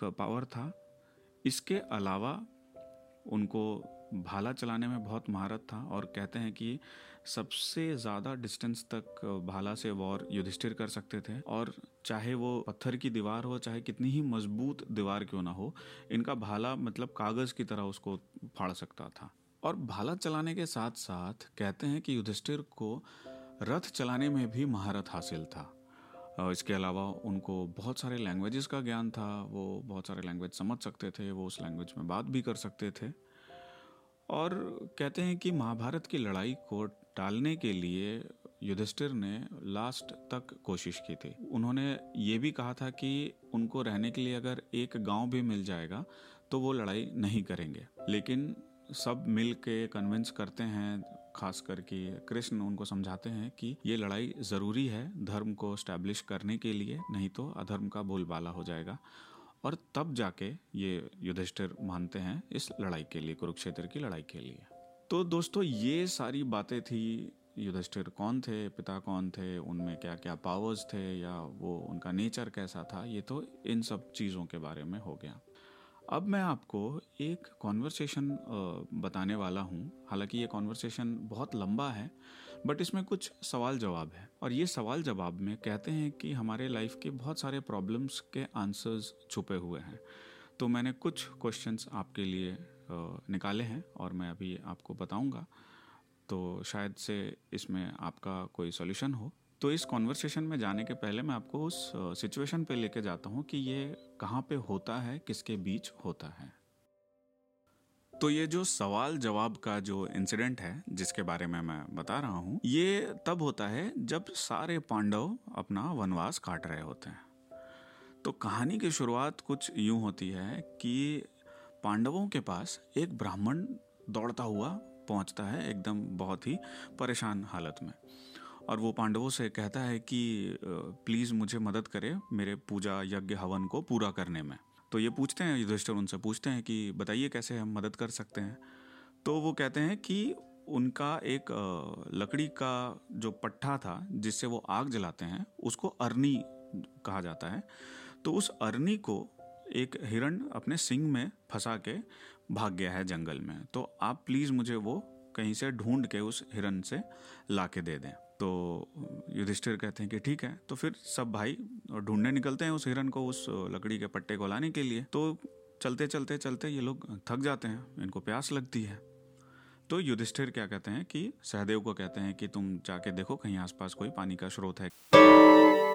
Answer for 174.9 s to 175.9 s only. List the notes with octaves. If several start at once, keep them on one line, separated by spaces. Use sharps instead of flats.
G3 D#4 G4 A4 C5 C#5 B5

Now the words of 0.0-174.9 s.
पावर था। इसके अलावा उनको भाला चलाने में बहुत महारत था और कहते हैं कि सबसे ज़्यादा डिस्टेंस तक भाला से वॉर युधिष्ठिर कर सकते थे और चाहे वो पत्थर की दीवार हो, चाहे कितनी ही मज़बूत दीवार क्यों ना हो, इनका भाला मतलब कागज़ की तरह उसको फाड़ सकता था। और भाला चलाने के साथ साथ कहते हैं कि युधिष्ठिर को रथ चलाने में भी महारत हासिल था। इसके अलावा उनको बहुत सारे लैंग्वेजेस का ज्ञान था, वो बहुत सारे लैंग्वेज समझ सकते थे, वो उस लैंग्वेज में बात भी कर सकते थे। और कहते हैं कि महाभारत की लड़ाई को टालने के लिए युधिष्ठिर ने लास्ट तक कोशिश की थी। उन्होंने ये भी कहा था कि उनको रहने के लिए अगर एक गाँव भी मिल जाएगा तो वो लड़ाई नहीं करेंगे। लेकिन सब मिल के कन्विंस करते हैं, खास करके कृष्ण उनको समझाते हैं कि ये लड़ाई ज़रूरी है धर्म को स्टैब्लिश करने के लिए, नहीं तो अधर्म का बोलबाला हो जाएगा। और तब जाके ये युधिष्ठिर मानते हैं इस लड़ाई के लिए, कुरुक्षेत्र की लड़ाई के लिए। तो दोस्तों, ये सारी बातें थी, युधिष्ठिर कौन थे, पिता कौन थे, उनमें क्या क्या पावर्स थे, या वो उनका नेचर कैसा था, ये तो इन सब चीज़ों के बारे में हो गया। अब मैं आपको एक कॉन्वर्सेशन बताने वाला हूँ। हालाँकि ये कॉन्वर्सेशन बहुत लंबा है बट इसमें कुछ सवाल जवाब है। और ये सवाल जवाब में कहते हैं कि हमारे लाइफ के बहुत सारे प्रॉब्लम्स के आंसर्स छुपे हुए हैं। तो मैंने कुछ क्वेश्चंस आपके लिए निकाले हैं और मैं अभी आपको बताऊँगा। तो शायद से इसमें आपका कोई सॉल्यूशन हो। तो इस कॉन्वर्सेशन में जाने के पहले मैं आपको उस सिचुएशन पे लेके जाता हूँ कि ये कहाँ पे होता है, किसके बीच होता है। तो ये जो सवाल जवाब का जो इंसिडेंट है, जिसके बारे में मैं बता रहा हूँ, ये तब होता है जब सारे पांडव अपना वनवास काट रहे होते हैं। तो कहानी की शुरुआत कुछ यूँ होती है कि पांडवों के पास एक ब्राह्मण दौड़ता हुआ पहुँचता है एकदम बहुत ही परेशान हालत में। और वो पांडवों से कहता है कि प्लीज़ मुझे मदद करे मेरे पूजा यज्ञ हवन को पूरा करने में। तो ये पूछते हैं, युधिष्ठिर उनसे पूछते हैं कि, बताइए कैसे हम मदद कर सकते हैं? तो वो कहते हैं कि उनका एक लकड़ी का जो पट्टा था जिससे वो आग जलाते हैं, उसको अरनी कहा जाता है। तो उस अरनी को एक हिरण अपने सिंग में फंसा के भाग गया है जंगल में। तो आप प्लीज़ मुझे वो कहीं से ढूंढ के उस हिरण से ला के दे दें। तो युधिष्ठिर कहते हैं कि ठीक है तो फिर सब भाई ढूँढने निकलते हैं उस हिरन को, उस लकड़ी के पट्टे को लाने के लिए। तो चलते चलते चलते ये लोग थक जाते हैं, इनको प्यास लगती है। तो युधिष्ठिर क्या कहते हैं कि, सहदेव को कहते हैं कि तुम जाके देखो कहीं आसपास कोई पानी का स्रोत है